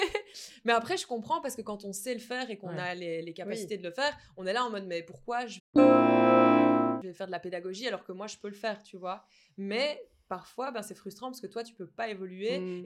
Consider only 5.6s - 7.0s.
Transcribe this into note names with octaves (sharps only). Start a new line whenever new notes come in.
A#2 C4 D4 E4 C5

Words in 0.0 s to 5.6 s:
Mais après, je comprends parce que quand on sait le faire et qu'on Ouais. a les, les capacités de le faire, on est là en mode mais pourquoi je